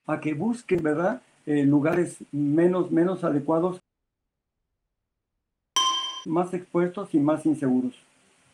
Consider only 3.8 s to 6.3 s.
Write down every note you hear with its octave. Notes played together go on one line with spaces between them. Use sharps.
C6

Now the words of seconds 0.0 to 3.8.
a que busquen, ¿verdad?, eh, lugares menos, menos adecuados,